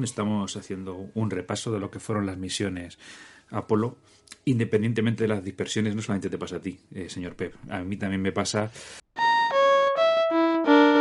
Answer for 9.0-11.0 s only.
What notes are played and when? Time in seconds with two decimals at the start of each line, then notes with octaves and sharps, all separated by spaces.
9.18 A#5
9.53 C#5
9.97 E5
10.32 E4
10.66 D4 A#4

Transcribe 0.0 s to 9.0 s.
Estamos haciendo un repaso de lo que fueron las misiones Apolo. Independientemente de las dispersiones, no solamente te pasa a ti, eh, señor Pep. A mí también me pasa.